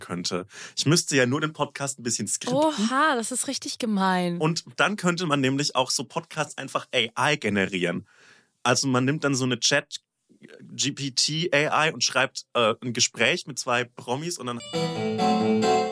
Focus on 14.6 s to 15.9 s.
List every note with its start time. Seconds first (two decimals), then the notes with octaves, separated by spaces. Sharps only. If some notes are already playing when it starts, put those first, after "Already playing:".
Already playing: D5
14.73 E3 B3
14.96 A2
15.18 F#3 A3 C4
15.40 A2
15.62 F#3 A3 C4 C5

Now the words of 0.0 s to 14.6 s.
könnte. Ich müsste ja nur den Podcast ein bisschen skripten. Oha, das ist richtig gemein. Und dann könnte man nämlich auch so Podcasts einfach AI generieren. Also man nimmt dann so eine Chat GPT AI und schreibt äh, ein Gespräch mit zwei Promis und dann